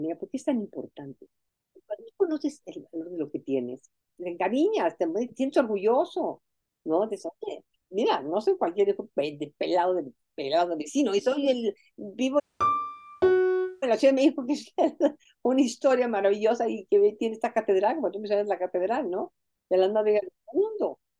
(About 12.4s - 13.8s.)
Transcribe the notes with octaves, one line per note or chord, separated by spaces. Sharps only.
D6
F#4